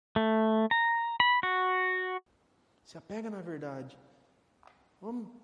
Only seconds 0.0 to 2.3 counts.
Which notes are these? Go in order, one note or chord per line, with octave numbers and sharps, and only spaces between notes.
A3
A#5
B5
F#4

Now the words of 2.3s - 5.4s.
Se apega na verdade. Vamos,